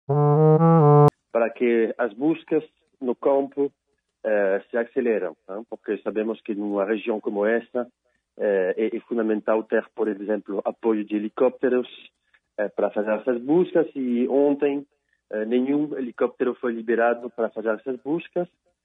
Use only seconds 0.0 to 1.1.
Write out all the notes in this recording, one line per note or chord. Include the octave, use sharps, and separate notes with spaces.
C#3
D3
D#3
E3
D3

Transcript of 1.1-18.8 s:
para que as buscas no campo eh, se aceleram, né? porque sabemos que numa região como essa é, é fundamental ter, por exemplo, apoio de helicópteros, eh, para fazer essas buscas e ontem eh, nenhum helicóptero foi liberado para fazer essas buscas